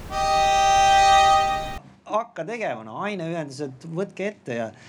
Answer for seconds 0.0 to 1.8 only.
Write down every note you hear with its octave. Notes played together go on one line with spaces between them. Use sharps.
G4 D#5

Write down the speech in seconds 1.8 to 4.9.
hakka tegema, no aineühendused, võtke ette ja